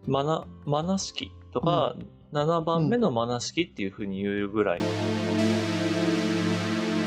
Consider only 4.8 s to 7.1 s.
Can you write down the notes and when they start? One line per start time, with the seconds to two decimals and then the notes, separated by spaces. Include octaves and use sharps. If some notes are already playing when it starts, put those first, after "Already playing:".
Already playing: G#2 F3 A3 D#4
5.38 E4
6.15 D#4
6.52 E4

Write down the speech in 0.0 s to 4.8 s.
マナ、マナ式とか、7番目のマナ式っていう風に言うぐらい。